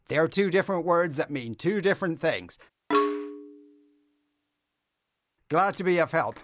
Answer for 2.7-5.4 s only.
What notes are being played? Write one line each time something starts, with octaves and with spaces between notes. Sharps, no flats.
D4 G#4 C#6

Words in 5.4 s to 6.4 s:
Glad to be of help.